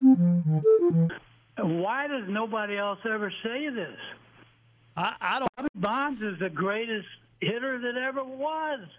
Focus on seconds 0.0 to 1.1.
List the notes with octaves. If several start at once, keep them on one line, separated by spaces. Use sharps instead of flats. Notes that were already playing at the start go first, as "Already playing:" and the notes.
C4
F3
D#3
A4
F4
E3